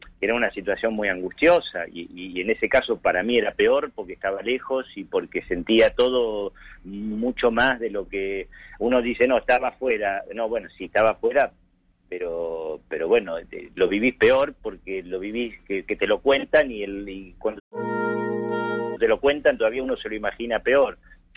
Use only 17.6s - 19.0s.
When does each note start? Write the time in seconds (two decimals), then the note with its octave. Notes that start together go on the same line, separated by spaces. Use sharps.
17.75 A#2 G#3 A#4
18.50 A#4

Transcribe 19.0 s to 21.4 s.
te lo cuentan todavía uno se lo imagina peor.